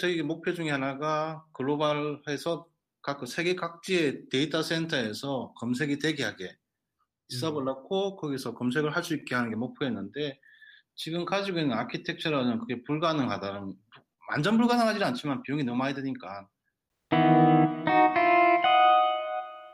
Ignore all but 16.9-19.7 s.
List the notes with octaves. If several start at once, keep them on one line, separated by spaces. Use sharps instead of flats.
D#3 E3 B3 E4
D#4 F#4
E4 F4
D#5 F#5